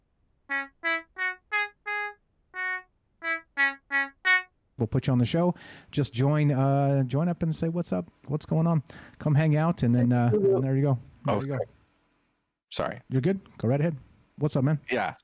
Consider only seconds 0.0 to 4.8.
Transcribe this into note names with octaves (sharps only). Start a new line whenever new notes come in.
C#4
E4
F#4
G#4
G#4
F#4
E4
C#4
C#4
F#4